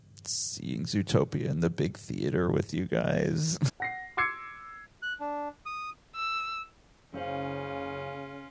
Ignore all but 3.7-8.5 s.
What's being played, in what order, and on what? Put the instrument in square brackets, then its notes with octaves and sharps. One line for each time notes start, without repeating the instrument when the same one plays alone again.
[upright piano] F#5 A#6 C7
C6 D6 E6 G#6 C7 C#7
[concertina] F#6
D4
D#6
[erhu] E6
[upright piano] F#1 C5 F5 [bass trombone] C#3 [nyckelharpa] C#4 F4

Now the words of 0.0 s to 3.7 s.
seeing Zootopia in the big theater with you guys.